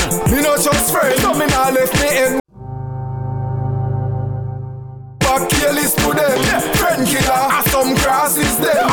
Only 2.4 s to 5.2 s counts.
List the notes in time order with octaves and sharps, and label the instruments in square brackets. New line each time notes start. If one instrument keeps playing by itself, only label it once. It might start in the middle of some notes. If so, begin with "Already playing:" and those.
[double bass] G#1 C3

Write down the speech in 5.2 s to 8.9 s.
back careless to them. Friend killer, as some crosses them.